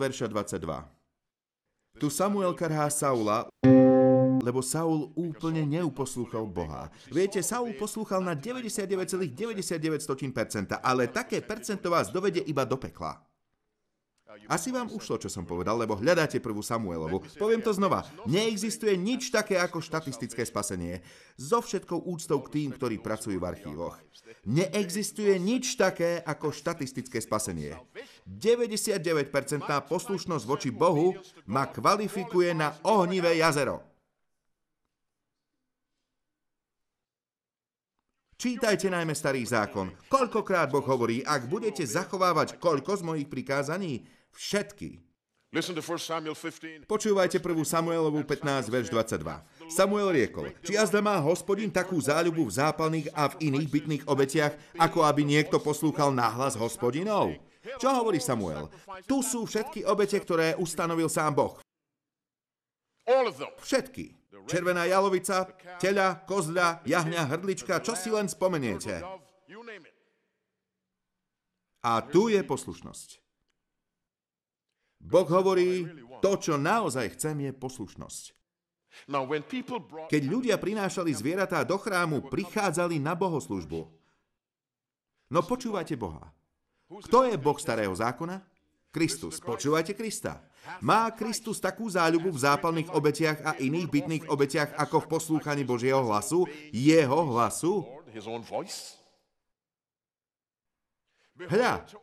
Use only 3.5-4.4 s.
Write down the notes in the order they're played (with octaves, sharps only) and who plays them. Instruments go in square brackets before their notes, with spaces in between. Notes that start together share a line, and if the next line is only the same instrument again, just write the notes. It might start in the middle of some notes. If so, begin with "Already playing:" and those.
[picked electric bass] C3 [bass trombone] C4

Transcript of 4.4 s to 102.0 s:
lebo Saul úplne neuposlúchal Boha. Viete, Saul poslúchal na 99,99%, ale také percento vás dovede iba do pekla. Asi vám ušlo, čo som povedal, lebo hľadáte prvú Samuelovu. Poviem to znova. Neexistuje nič také ako štatistické spasenie. So všetkou úctou k tým, ktorí pracujú v archívoch. Neexistuje nič také ako štatistické spasenie. 99% poslušnosť voči Bohu ma kvalifikuje na ohnivé jazero. Čítajte najmä starý zákon. Koľkokrát Boh hovorí, ak budete zachovávať koľko z mojich prikázaní, všetky. Počúvajte 1. Samuelovu 15, verš 22. Samuel riekol, či azda má hospodin takú záľubu v zápalných a v iných bytných obetiach, ako aby niekto poslúchal náhlas hospodinov? Čo hovorí Samuel? Tu sú všetky obete, ktoré ustanovil sám Boh. Všetky. Červená jalovica, teľa, kozľa, jahňa, hrdlička, čo si len spomeniete. A tu je poslušnosť. Boh hovorí, to, čo naozaj chcem, je poslušnosť. Keď ľudia prinášali zvieratá do chrámu, prichádzali na bohoslužbu. No počúvajte Boha. Kto je Boh starého zákona? Kristus. Počúvajte Krista. Má Kristus takú záľubu v zápalných obetiach a iných bytných obetiach ako v poslúchaní Božieho hlasu? Jeho hlasu? Hľa,